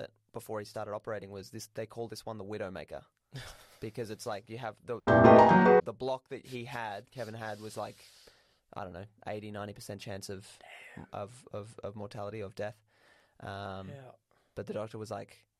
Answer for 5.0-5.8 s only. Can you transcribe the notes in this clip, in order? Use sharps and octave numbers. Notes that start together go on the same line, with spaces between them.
F1 G2 A#2 G3 E4 G6
A3 F4 G4 A#4 B4 D#5
G#5 A#5
F#3 A#3 G6
F#4 G#4 B4